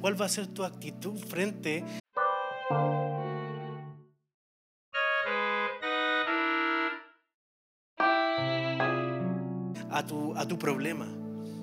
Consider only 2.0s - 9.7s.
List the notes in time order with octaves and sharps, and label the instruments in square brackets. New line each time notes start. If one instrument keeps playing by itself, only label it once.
[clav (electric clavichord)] B4 D5 [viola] C5 [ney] G5
[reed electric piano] D3 [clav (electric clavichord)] A#3
[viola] A3 F#4
[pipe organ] C#5 D#5 F6
G#3 B4 C5
D#4 B4 F#5 A#6
D4 E4 A#4
[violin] E4 [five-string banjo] G4
[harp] C3
[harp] F4 D5 [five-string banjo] G#4
[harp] F#3 C#4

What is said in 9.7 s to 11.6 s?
a tu, a tu problema?